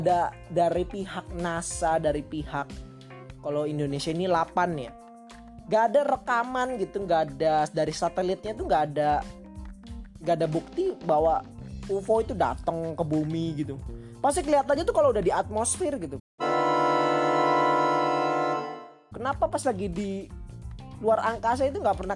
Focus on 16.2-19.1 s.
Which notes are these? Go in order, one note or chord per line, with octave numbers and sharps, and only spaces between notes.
D3 D#3 B3 F4 B5 E6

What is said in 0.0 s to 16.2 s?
ada dari pihak NASA dari pihak kalau Indonesia ini 8 ya. Nggak ada rekaman gitu nggak ada dari satelitnya tuh nggak ada nggak ada bukti bahwa UFO itu datang ke bumi gitu. Pasti kelihatannya tuh kalau udah di atmosfer gitu.